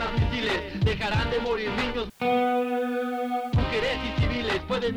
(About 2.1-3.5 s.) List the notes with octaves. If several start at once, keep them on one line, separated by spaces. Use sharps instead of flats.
B3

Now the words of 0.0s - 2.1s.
más misiles. Dejarán de morir niños,